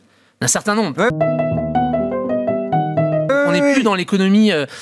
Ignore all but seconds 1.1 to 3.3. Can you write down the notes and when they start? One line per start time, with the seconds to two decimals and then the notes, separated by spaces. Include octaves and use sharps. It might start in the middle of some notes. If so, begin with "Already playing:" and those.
Already playing: D#3
1.21 E5
1.27 B3
1.39 E5
1.51 D#2
1.57 E5
1.75 B3 F#5
1.93 E5
1.99 G3
2.11 C5
2.24 B3
2.29 D#5
2.47 G3 E5
2.72 D#3 F#5
2.97 D#3 E5
3.12 D#5